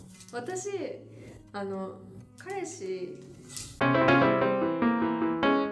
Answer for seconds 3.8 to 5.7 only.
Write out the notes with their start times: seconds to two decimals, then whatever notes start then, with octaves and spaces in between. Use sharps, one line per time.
3.81 C3 C#4
3.94 C4 E4
4.01 C3
4.08 C#4 F4
4.21 G3 C4 E4
4.41 G3 C4
4.61 E3
4.82 A#3
5.02 E3
5.22 E3
5.43 G#3 C#4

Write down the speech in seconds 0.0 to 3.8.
私あの彼氏